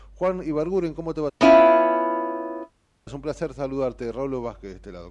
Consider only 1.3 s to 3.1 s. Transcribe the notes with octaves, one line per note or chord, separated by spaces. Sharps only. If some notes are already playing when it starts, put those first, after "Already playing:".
B3 C#4 E4 F4